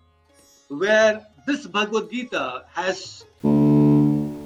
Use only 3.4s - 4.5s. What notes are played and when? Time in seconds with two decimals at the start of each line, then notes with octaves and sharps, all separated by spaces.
3.44 D2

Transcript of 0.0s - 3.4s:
where this Bhagavad Gita has